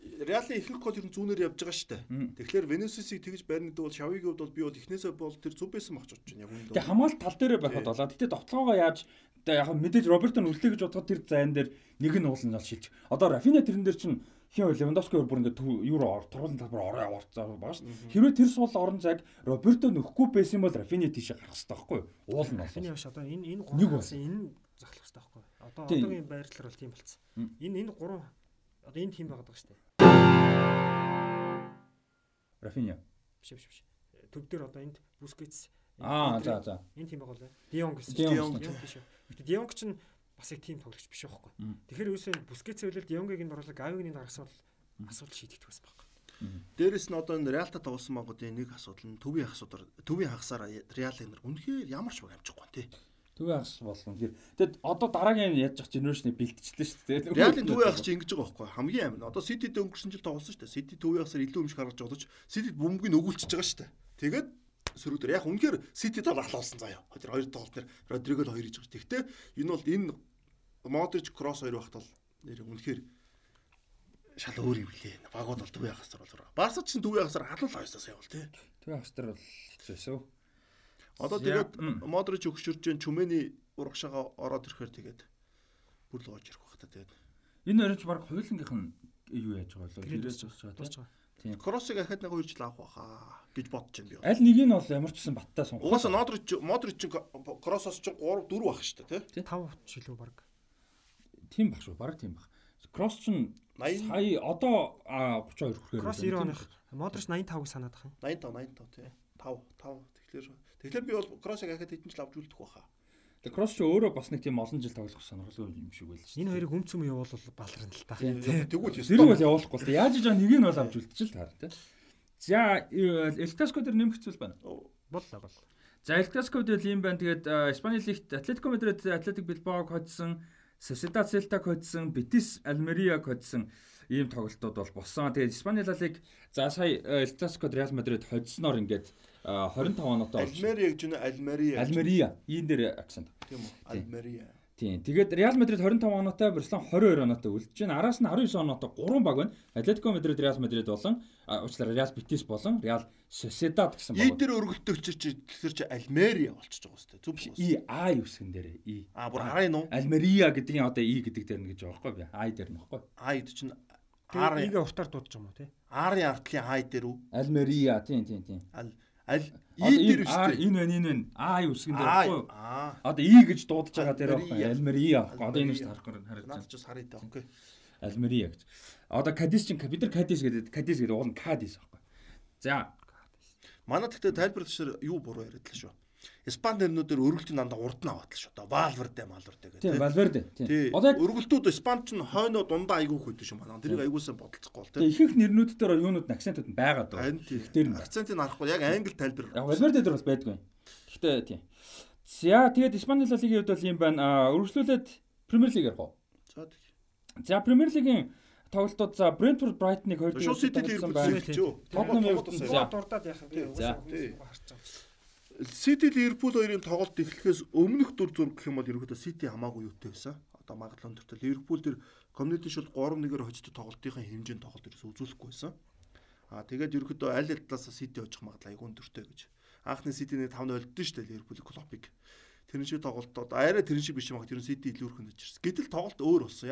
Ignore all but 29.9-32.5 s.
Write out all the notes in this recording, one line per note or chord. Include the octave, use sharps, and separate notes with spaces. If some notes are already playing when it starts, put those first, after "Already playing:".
G#1 C3 F3 A5 F6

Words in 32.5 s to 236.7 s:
Рафиня. Биш биш биш. Төв дээр одоо энд Бускетс Аа за за. Энэ тийм байгаа лээ. Дионг гэсэн. Дионг биш? Гэтэ Дионг чинь бас их тийм тоглогч биш байхгүй. Тэгэхээр юусэн Бускетс хөвлөл Дионгийг энэ оруулаад Гавиг нэг гаргасан бол асуудал шийдэгдэх байсан байхгүй. Дээрэс нь одоо энэ Реалта тоглосон магуудын нэг асуудал нь төвийн асуудал төвийн хагасаар Реал энэ үнэхээр ямар ч баг амжихгүй тий. Төвийн хагас болно. Тэгэд одоо дараагийн яаж явах генерашны бэлтчихлээ шүү дээ. Реалын төвийн хагас чи ингэж байгаа байхгүй хамгийн амин. Одоо Ситид өнгөрсөн жил тоглосон шүү дээ. Сити төвийн хагасаар илүү өмш гаргаж бодож Ситид бөмбөгийг өгүүлчихэж байгаа шүү дээ. Тэгээд сөрөгдөр яг үнэхээр Сити тал ахлуулсан заяа. Тэр хоёр тоглолт нэр Родриго л хоёр хийж байгаа. Тэгтээ энэ бол энэ Модрич кросс хоёр багт бол нэр үнэхээр шал өөр юм лээ. Багууд бол төвийн хасар бол. Барсад ч төвийн хасар халуул хоёсоос явал тий. Төвийн хасар бол хэцүүсэн. Одоо тэгээд Модрич өгшөрж जैन Чүмэний урагшаага ороод ирэхээр тэгээд бүр л гоож ирэх бах та тэгээд. Энэ өрөж баг хуулингийнх нь юу яаж байгаа вэ? Тэрээс босч байгаа. Тийм. Кроссыг ахад нэг 2 жил авах байхаа гэж бодож байна би. Аль нэг нь бол ямар ч гэсэн баттай сонгох. Угаасаа Модрич Модрич кроссоос ч 3 4 байх шүү дээ, тий? 5 жилүү баг. Тийм баг шүү. Бараг тийм баг. Кросс ч 80 сая одоо а, 32 хүрэхээр. Кросс 90 оных. Модрич 85-г санаад байгаа юм. 85 85 тий. 5 5 тэгэхээр тэгэхээр би бол кроссыг ахад хэдэн жил авч үлдэх байхаа. Тэгээ кросс ч өөрөө бас нэг тийм олон жил тоглох сонирхолтой юм шиг байл шүү. Энэ хоёрыг өмцөм явуул баларна л та. Тэгвэл Зэрэг бол явуулахгүй л дээ. Яаж иж нэг нь бол авч үлдчихэл таар тий. За Эл Класико дээр нэмэх зүйл байна. Боллоо бол. За Эл Класико дээр юм байна. Тэгээд Испани лигт Атлетико Мадрид Атлетик Билбаог хоцсон, Sociedad Celta хоцсон, Betis Almeria хоцсон ийм тоглолтууд бол болсон. Тэгээд Испани ла лиг за сая Эл Класико Реал Мадрид хоцсноор ингээд 25 оноотой болж Альмери гэж нэ Альмери. Альмерия ийм дээр акцент. Тийм үү? Альмери. Тийм. Тэгээд Реал Мадрид 25 оноотой, Барселона 22 оноотой үлдэж байна. Араас нь 19 оноотой 3 баг байна. Атлетико Мадрид, Реал Мадрид болон уучлаарай Реал Битис болон Реал Соседад гэсэн баг. дээр өргөлтөг чи тэгэхээр чи Альмери болчихж байгаа үстэй. Зүг биш. И А үсгэн дээр И. А бүр хараа нуу. Альмерия гэдгийн одоо И гэдэг дээр нь гэж байгаа байхгүй би. А дээр нь байхгүй. А ид чинь Тэгээ R игээ уртаар дуудаж юм уу те? R-ийн артлын хай дээр үү? Альмерия тийм тийм тийм. Аль И дээр А үстэй. энэ байна энэ байна. А үсгэн дээр байхгүй. а Одоо И гэж дуудаж байгаа дээр байхгүй. Альмерия. Альмерия байхгүй. Одоо энэ шүү харахгүй харагдаж байна. Наад ч бас харъя та. Окей. Альмерия гэж. Одоо Кадис чинь бид нар Кадис гэдэг Кадис гэдэг уул нь Кадис байхгүй. За Манай тэгтээ тайлбарлахаар юу буруу яриад л шүү. Испани нэрнүүдээр өргөлтийн дандаа урд нь аваад л шүү. Одоо Валверде, Малверде гэх тийм. Валверде тийм. Тий. Одоо яг өргөлтүүд Испанч нь хойноо дундаа айгүйх хөдөө шүү манай. Тэрийг айгуусаа бодолцохгүй бол тийм. ихэнх нэрнүүд дээр юунууд нь акцентууд нь байгаа даа. Харин тий. Ихтер нь. Акцентыг харахгүй яг англи тайлбар. Яг Валверде дээр бас байдгүй. Гэхдээ тийм. За тэгээд Испани ла лигийн хувьд бол юм байна. Аа, Үргэлжлүүлээд Премьер лиг ярих уу? За тэг. За Премьер лигийн тоглолтууд за Brentford Brighton-ыг 2-2 Шууд City Liverpool байна. байна. За. Дурдаад вэ? За. Харж байгаа. City Liverpool хоёрын тоглолт эхлэхээс өмнөх дүр зураг гэх юм бол ерөөдөө City хамаагүй юутай байсан. Одоо магадлал өндөртэй Liverpool дээр Community Shield 3-1-ээр хождог тоглолтын хэмжээнд тоглолт ерөөсөө үзүүлэхгүй байсан. Аа тэгээд ерөөдөө аль аль талаас City очих магадлал айгүй өндөртэй гэж. Анхны City-ний 5-0 олдсон шүү дээ Liverpool Klopp-ыг. Тэрэн шиг тоглолт одоо арай тэрэн шиг биш юм аа тэр нь City илүү өрхөнд очирсэн. Гэтэл тоглолт өөр болсон.